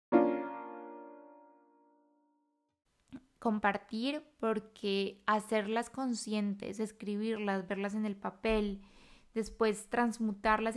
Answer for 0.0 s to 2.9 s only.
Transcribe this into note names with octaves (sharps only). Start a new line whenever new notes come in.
A#3 C#4 D4 F4